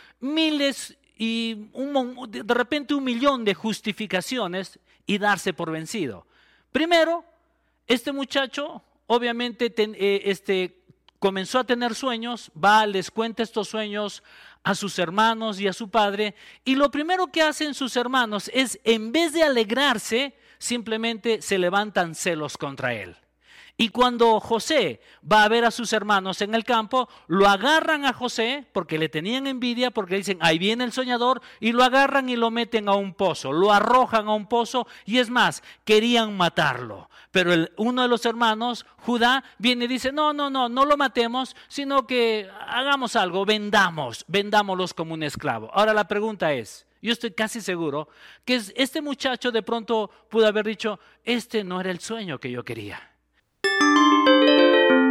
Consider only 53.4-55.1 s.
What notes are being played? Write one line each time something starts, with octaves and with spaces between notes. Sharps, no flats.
G4 A6
D4 D6
D#4 C6
G4
D4 C5
A4
D5
F4 C5
A4
C4